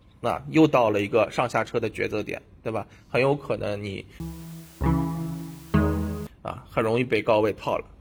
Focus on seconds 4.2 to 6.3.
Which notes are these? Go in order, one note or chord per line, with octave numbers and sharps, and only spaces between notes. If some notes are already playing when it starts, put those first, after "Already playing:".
Already playing: C#2 E3
C#2 C#3 E3
E2 D#3 G#3